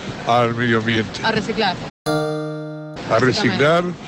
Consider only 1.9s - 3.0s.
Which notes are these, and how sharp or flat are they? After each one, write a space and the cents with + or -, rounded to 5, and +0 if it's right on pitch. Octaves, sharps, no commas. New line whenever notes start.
D#3 -30 F5 +0 D6 +0